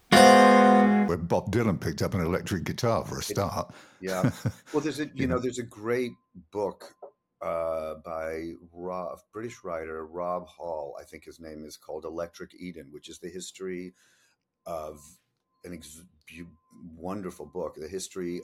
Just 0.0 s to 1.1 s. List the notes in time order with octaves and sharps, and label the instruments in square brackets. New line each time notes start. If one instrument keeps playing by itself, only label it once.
[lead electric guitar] G#3 F#4 [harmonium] B3 [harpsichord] F4 C5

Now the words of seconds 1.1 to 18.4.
when Bob Dylan picked up an electric guitar for a start. yeah. Well, there's a you know. there's a great book uh, by Rob, British writer Rob Hall. I think his name is called Electric Eden, which is the history of an ex- wonderful book, the history